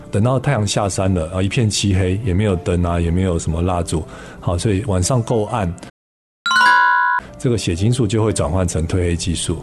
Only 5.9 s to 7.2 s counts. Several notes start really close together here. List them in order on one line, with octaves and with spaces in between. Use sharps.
F6 C6 F#6 B5 G#6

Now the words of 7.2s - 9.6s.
这个血清素就会转换成褪黑激素。